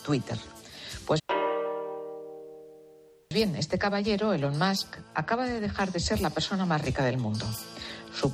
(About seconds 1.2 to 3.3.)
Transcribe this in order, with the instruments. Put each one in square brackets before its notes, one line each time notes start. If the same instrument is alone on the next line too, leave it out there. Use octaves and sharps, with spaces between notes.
[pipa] D#3 G3